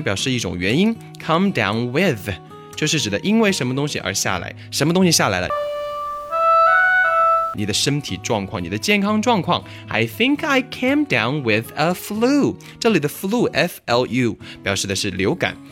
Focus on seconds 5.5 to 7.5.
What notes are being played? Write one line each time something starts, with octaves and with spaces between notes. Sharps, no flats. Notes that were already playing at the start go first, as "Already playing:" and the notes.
Already playing: D5
E5
F#5
E5